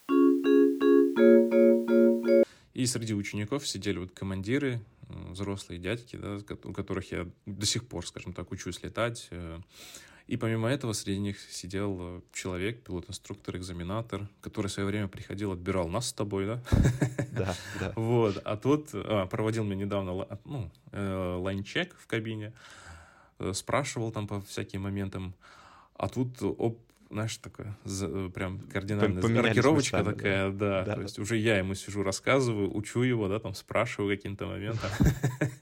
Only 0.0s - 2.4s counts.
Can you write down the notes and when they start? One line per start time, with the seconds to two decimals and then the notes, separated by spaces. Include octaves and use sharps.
0.09 C#4 F4 G#4
0.44 C#4 F4 G#4
0.81 C#4 F4 G#4
1.16 A#3 F4 G#4 C#5
1.51 A#3 F4 G#4 C#5
1.88 A#3 F4 G#4 C#5
2.23 A#3 F4 G#4 C#5